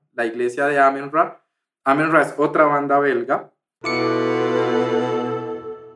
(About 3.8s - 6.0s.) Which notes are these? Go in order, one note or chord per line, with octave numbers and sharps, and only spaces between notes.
B2 E4 F4 A4 B4 D6 C#7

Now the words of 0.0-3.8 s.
la iglesia de Amenra. Amenra es otra banda belga.